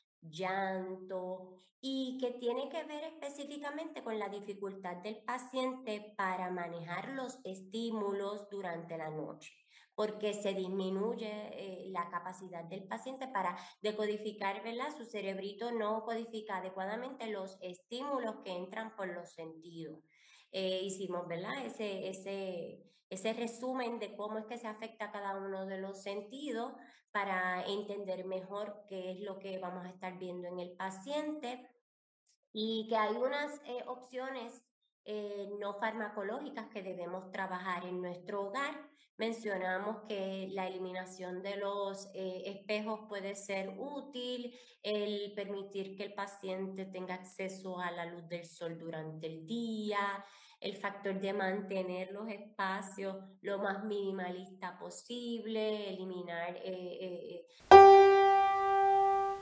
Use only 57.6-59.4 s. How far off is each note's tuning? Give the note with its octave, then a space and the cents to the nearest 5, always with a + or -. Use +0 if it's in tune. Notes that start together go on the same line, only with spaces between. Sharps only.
G4 +0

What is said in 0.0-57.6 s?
llanto y que tiene que ver específicamente con la dificultad del paciente para manejar los estímulos durante la noche, porque se disminuye eh, la capacidad del paciente para decodificar, ¿verdad? Su cerebrito no codifica adecuadamente los estímulos que entran por los sentidos. Eh, hicimos, ¿verdad? Ese, ese, ese resumen de cómo es que se afecta cada uno de los sentidos para entender mejor qué es lo que vamos a estar viendo en el paciente y que hay unas eh, opciones eh, no farmacológicas que debemos trabajar en nuestro hogar. Mencionamos que la eliminación de los eh, espejos puede ser útil, el permitir que el paciente tenga acceso a la luz del sol durante el día, el factor de mantener los espacios lo más minimalista posible, eliminar eh,